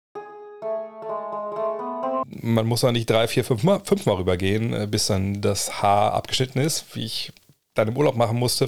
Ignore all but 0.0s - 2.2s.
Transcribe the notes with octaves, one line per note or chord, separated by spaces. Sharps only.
G#4
A3
A3
G#3
G#3
G#3 A3
B3
C4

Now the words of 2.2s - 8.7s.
man muss auch nicht drei, vier, fünf Mal, fünf Mal rübergehen, äh, bis dann das Haar abgeschnitten ist, wie ich dann im Urlaub machen musste.